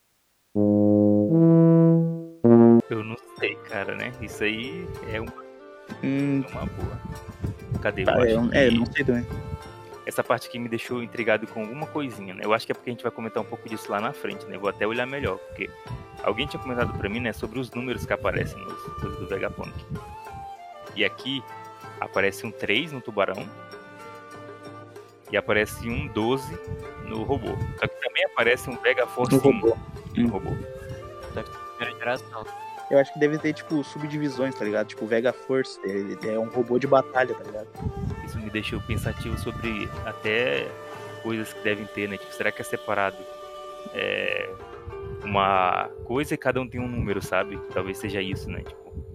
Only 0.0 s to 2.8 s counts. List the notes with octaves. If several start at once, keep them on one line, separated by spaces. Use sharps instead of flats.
G#2
E3
A#2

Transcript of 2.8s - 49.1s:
Eu não sei, cara, né? Isso aí é uma, Hum, uma boa. Cadê? Eu tá, é, acho é, que não sei também. essa parte aqui me deixou intrigado com alguma coisinha, né? Eu acho que é porque a gente vai comentar um pouco disso lá na frente, né? Eu vou até olhar melhor, porque alguém tinha comentado pra mim, né, sobre os números que aparecem nos coisas do Vegapunk. E aqui aparece um 3 no tubarão e aparece um 12 no robô. Só que também aparece um Vega Force No 1 robô. no robô. Primeira geração. Eu acho que deve ter, tipo, subdivisões, tá ligado? Tipo, Vega Force, ele é um robô de batalha, tá ligado? Isso me deixou pensativo sobre até coisas que devem ter, né? Tipo, será que é separado é, uma coisa e cada um tem um número, sabe? Talvez seja isso, né? Tipo,